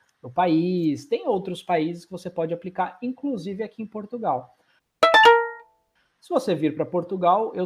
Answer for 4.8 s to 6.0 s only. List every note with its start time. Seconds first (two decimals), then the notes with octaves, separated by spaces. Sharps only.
5.03 E5
5.14 A5
5.25 A#4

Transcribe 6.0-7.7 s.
Se você vir para Portugal, eu